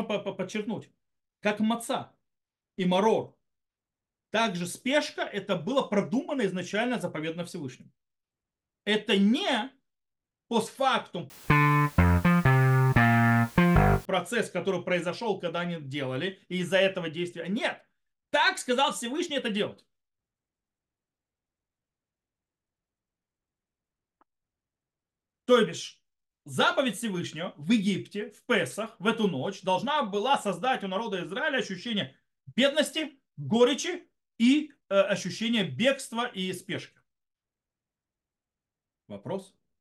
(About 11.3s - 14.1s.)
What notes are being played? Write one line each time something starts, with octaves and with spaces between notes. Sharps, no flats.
D3
F2
F3
C3
A#2
F3
G1